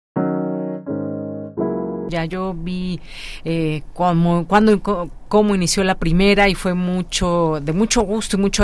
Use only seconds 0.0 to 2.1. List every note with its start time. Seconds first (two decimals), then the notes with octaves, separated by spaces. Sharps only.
0.16 D#3 F#3 C#4
0.86 G#2 D#3 G#3 C#4
1.57 C#2 C#3 F#3 A#3 E4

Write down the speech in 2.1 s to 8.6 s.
Ya yo vi eh, como, cuando cómo inició la primera y fue mucho de mucho gusto y mucho